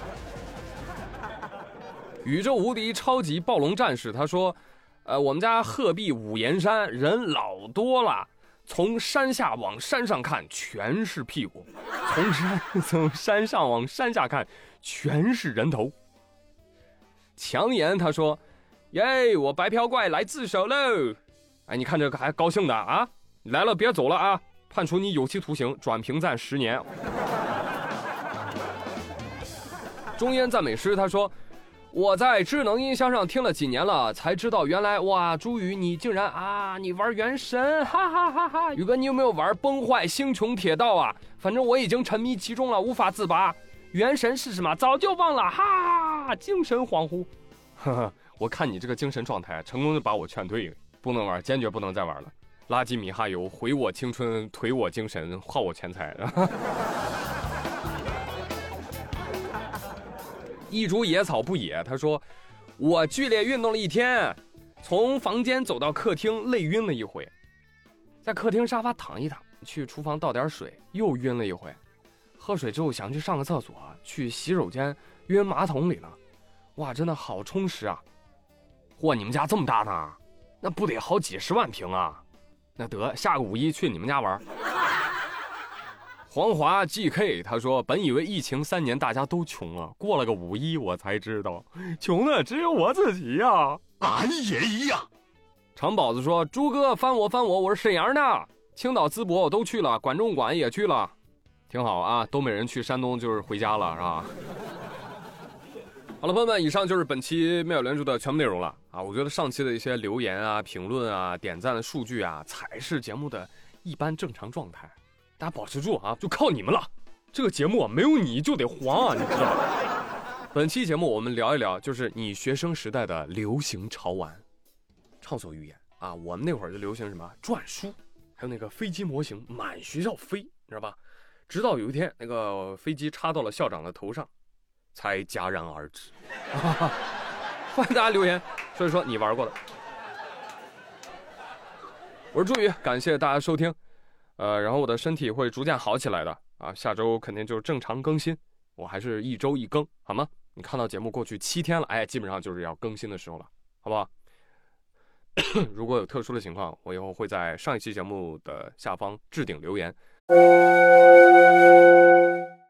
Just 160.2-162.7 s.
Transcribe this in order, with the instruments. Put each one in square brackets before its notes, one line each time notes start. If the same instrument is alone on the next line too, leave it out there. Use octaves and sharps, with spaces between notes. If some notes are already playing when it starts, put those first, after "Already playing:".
[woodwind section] F3 F#5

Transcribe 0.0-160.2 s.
宇宙无敌超级暴龙战士，他说：“呃，我们家鹤壁五岩山人老多了，从山下往山上看全是屁股，从山 从山上往山下看全是人头。”强颜他说：“耶，我白嫖怪来自首喽！哎，你看这个还高兴的啊？来了别走了啊！判处你有期徒刑，转平暂十年。”中烟赞美诗他说。我在智能音箱上听了几年了，才知道原来哇，朱宇你竟然啊，你玩原神，哈哈哈哈！宇哥，你有没有玩崩坏星穹铁道啊？反正我已经沉迷其中了，无法自拔。原神是什么？早就忘了，哈，精神恍惚。呵呵，我看你这个精神状态，成功的把我劝退了，不能玩，坚决不能再玩了。垃圾米哈游，毁我青春，颓我精神，耗我钱财。哈 哈一株野草不野，他说：“我剧烈运动了一天，从房间走到客厅，累晕了一回，在客厅沙发躺一躺，去厨房倒点水，又晕了一回，喝水之后想去上个厕所，去洗手间晕马桶里了，哇，真的好充实啊！嚯，你们家这么大呢？那不得好几十万平啊？那得下个五一去你们家玩。” 黄华 GK 他说：“本以为疫情三年大家都穷了，过了个五一我才知道，穷的只有我自己呀！俺也一样。”长宝子说：“朱哥翻我翻我，我是沈阳的，青岛淄博我都去了，管仲馆也去了，挺好啊。东北人去山东就是回家了，是吧？”好了，朋友们，以上就是本期妙语连珠的全部内容了啊！我觉得上期的一些留言啊、评论啊、点赞的数据啊，才是节目的一般正常状态。大家保持住啊，就靠你们了。这个节目啊，没有你就得黄啊，你知道吗？本期节目我们聊一聊，就是你学生时代的流行潮玩。畅所欲言啊，我们那会儿就流行什么篆书，还有那个飞机模型满学校飞，你知道吧？直到有一天，那个飞机插到了校长的头上，才戛然而止。欢迎大家留言说一说你玩过的。我是朱宇，感谢大家收听。呃，然后我的身体会逐渐好起来的啊，下周肯定就是正常更新，我还是一周一更，好吗？你看到节目过去七天了，哎，基本上就是要更新的时候了，好不好？如果有特殊的情况，我以后会在上一期节目的下方置顶留言，